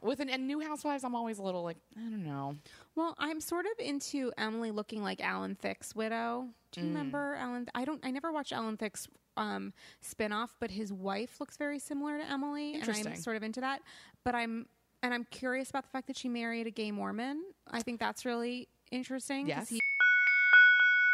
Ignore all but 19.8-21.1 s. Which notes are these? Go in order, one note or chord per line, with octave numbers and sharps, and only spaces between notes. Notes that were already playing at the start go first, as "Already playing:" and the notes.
Already playing: C#7
F#6
C#7
F#6
F#6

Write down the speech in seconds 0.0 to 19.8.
With an, and New Housewives, I'm always a little like, I don't know. Well, I'm sort of into Emily looking like Alan Thicke's widow. Do Mm. you remember Alan? I don't. I never watched Alan Thicke's um, spinoff, but his wife looks very similar to Emily, and I'm sort of into that. But I'm and I'm curious about the fact that she married a gay Mormon. I think that's really interesting because Yes.